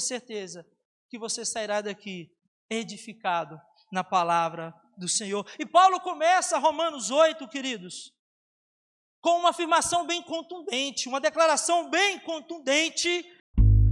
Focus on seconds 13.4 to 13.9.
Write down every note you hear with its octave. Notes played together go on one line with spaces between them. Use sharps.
G#1